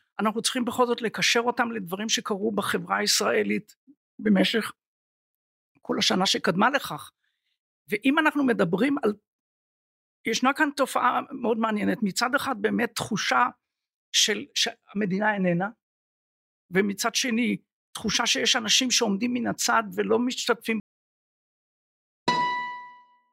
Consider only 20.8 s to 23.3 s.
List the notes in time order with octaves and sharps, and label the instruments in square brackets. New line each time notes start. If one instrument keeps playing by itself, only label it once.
[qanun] B5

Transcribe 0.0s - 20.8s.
אנחנו צריכים בכל זאת לקשר אותם לדברים שקרו בחברה הישראלית במשך כל השנה שקדמה לכך. ואם אנחנו מדברים על, ישנה כאן תופעה מאוד מעניינת, מצד אחד באמת תחושה של שהמדינה איננה, ומצד שני תחושה שיש אנשים שעומדים מן הצד ולא משתתפים